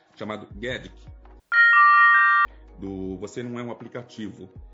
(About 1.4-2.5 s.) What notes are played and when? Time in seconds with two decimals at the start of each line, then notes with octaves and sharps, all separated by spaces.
1.52 F6 A#6
1.73 D6
1.93 F6 A#6
2.14 G6